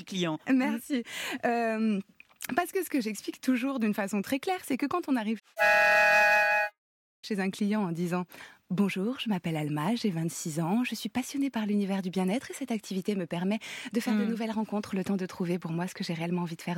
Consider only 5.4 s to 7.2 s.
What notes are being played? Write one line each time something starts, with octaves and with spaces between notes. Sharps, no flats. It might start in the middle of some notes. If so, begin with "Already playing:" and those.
D#5 E5 G#5 F#6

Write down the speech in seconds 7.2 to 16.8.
chez un client en disant Bonjour, je m'appelle Alma, j'ai 26 ans, je suis passionnée par l'univers du bien-être et cette activité me permet de faire de Mm. nouvelles rencontres, le temps de trouver pour moi ce que j'ai réellement envie de faire